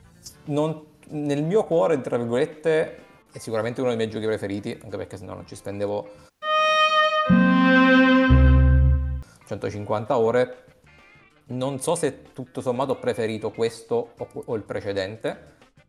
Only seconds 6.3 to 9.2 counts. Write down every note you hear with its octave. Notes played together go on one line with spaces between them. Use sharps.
D#5
F#3 A#3 C4 C5
C#2 C3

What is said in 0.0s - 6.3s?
non, nel mio cuore, tra virgolette, è sicuramente uno dei miei giochi preferiti, anche perché se no non ci spendevo